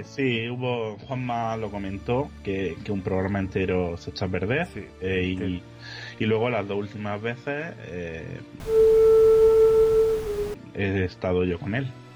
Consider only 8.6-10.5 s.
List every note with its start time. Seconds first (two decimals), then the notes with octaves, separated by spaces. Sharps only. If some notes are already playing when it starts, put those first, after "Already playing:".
8.66 A4
10.25 G#4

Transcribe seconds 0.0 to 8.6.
sí, hubo, Juanma lo comentó, que, que un programa entero se echó a perder. Sí, eh, y, luego las dos últimas veces eh,